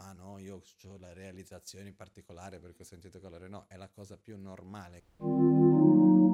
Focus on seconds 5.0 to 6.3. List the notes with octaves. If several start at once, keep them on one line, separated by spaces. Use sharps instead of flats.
D#3 G3 C4 F4
F#3 A#3 D#4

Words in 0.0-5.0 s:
ah no, io ho la realizzazione in particolare perché ho sentito calore, no, è la cosa più normale